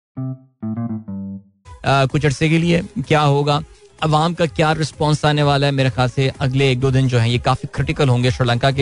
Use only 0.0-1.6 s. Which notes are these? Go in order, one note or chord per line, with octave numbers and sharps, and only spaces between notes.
C3
A2
A#2
A2
G2